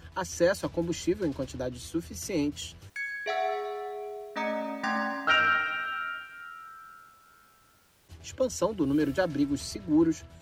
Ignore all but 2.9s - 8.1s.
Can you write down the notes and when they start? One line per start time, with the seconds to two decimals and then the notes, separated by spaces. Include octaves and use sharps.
2.96 G#6 C#7
3.26 G#4 E5 F#5 E6
4.36 A3 C#4 D#5 A#5 D#6 C#7
4.84 A3 C#4 G5 C6 G#6
5.27 E6 F6 G6 A#6 D7 F7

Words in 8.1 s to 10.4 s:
expansão do número de abrigos seguros,